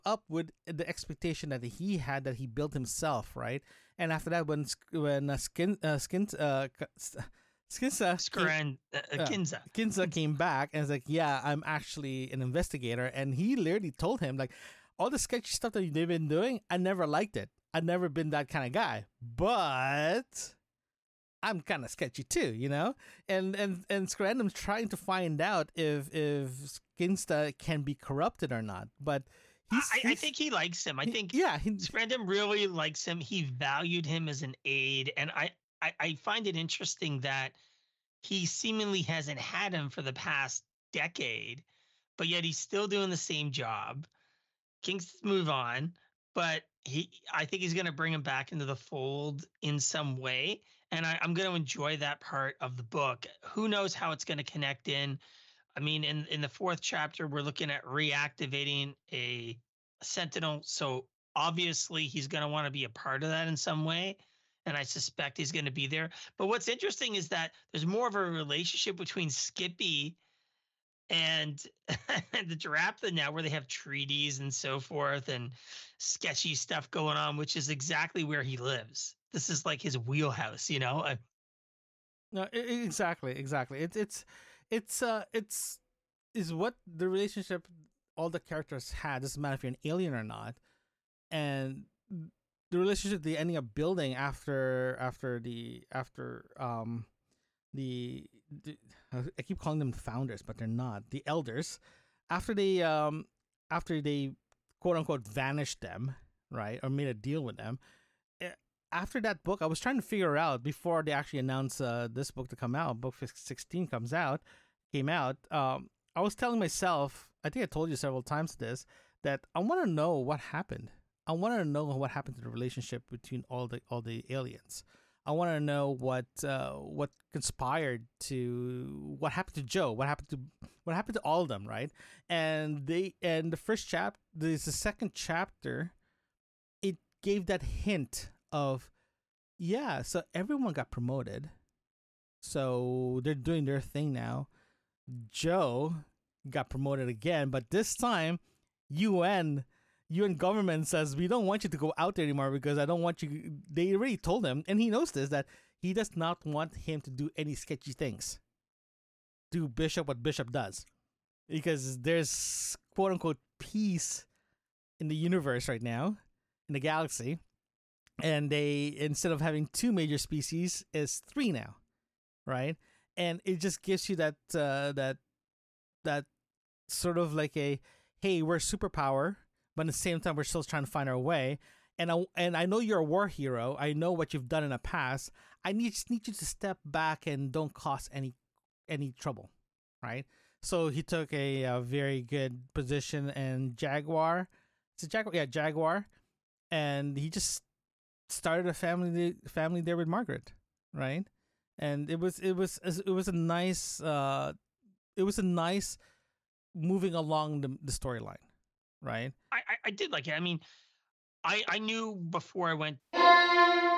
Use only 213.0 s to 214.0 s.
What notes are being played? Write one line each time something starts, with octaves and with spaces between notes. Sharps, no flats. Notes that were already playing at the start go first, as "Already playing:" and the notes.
F4